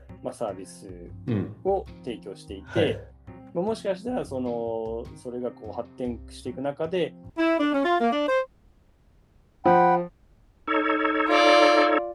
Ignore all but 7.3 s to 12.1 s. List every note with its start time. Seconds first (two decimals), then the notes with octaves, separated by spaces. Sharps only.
7.38 E4
7.60 D4
7.73 C#4
7.85 F4
8.01 A#3
8.12 D4
8.28 C5
9.65 F3 F#5 G5 B5
10.67 D#4 A4 C#5
11.28 F4 D5